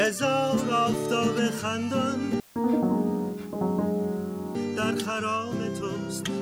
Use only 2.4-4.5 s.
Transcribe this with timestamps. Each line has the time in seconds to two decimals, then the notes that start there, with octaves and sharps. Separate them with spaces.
2.56 A#3
2.64 B3
2.73 D#4
2.82 F#3
2.91 G#3
3.53 G#3
3.61 F#3
3.78 G#3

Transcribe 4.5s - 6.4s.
در خرام توست